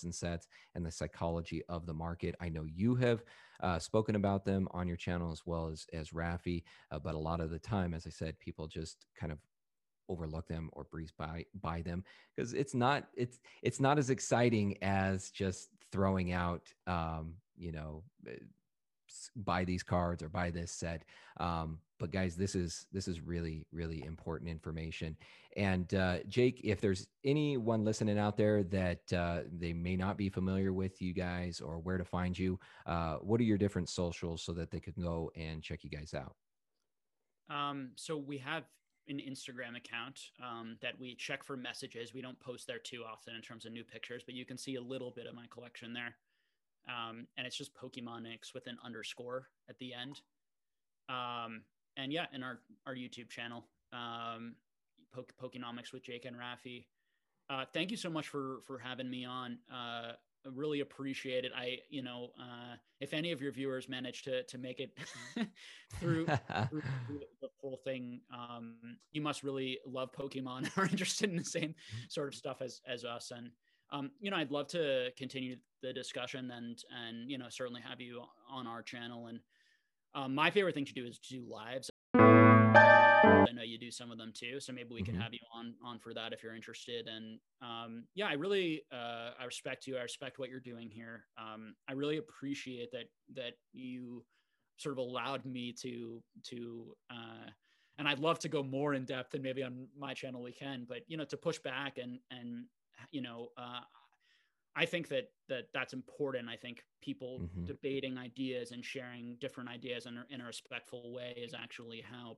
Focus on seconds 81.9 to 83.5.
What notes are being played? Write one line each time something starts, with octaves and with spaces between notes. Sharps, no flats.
A2 B3
D5 D#5 G#5 A5 G6 A6
G2 A3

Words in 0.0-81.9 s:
and sets and the psychology of the market. I know you have uh, spoken about them on your channel as well as, as Rafi, uh, but a lot of the time, as I said, people just kind of overlook them or breeze by by them because it's not it's it's not as exciting as just throwing out um, you know eh, buy these cards or buy this set um, but guys this is this is really really important information. And uh, jake if there's anyone listening out there that uh, they may not be familiar with you guys or where to find you uh, what are your different socials so that they can go and check you guys out? Um, so we have an instagram account um, that we check for messages. We don't post there too often in terms of new pictures but you can see a little bit of my collection there. Um, and it's just Pokenomics with an underscore at the end. Um, and yeah, in our our YouTube channel, um, Poke- Pokenomics with Jake and Rafi. Uh, thank you so much for for having me on. Uh, really appreciate it. I, you know, uh, if any of your viewers manage to to make it through, through, the whole thing, um, you must really love Pokemon or interested in the same sort of stuff as as us. And um, you know, I'd love to continue the discussion and and you know certainly have you on our channel and um, my favorite thing to do is to do lives.